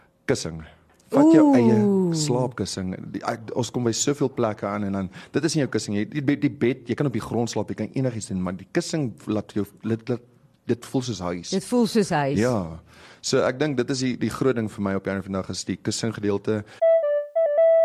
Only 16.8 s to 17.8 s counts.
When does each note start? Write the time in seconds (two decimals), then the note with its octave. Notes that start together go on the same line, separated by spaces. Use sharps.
16.81 E5
17.03 D5
17.35 E5
17.46 D5
17.58 E5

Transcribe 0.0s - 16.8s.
kussing. Vat jou Oeh. eie slaapkussing. Die, ek, ons kom by soveel plekke aan en dan dit is nie jou kussing jy die, die bed, jy kan op die grond slaap, jy kan enigiets doen, maar die kussing laat jou dit laat dit voel soos huis. Dit voel soos huis. Ja. So ek dink dit is die die groot ding vir my op die einde van die dag is die kussing gedeelte,